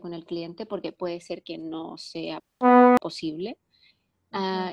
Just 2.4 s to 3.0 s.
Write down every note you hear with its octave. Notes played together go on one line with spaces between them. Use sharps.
B3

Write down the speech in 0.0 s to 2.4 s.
con el cliente, porque puede ser que no sea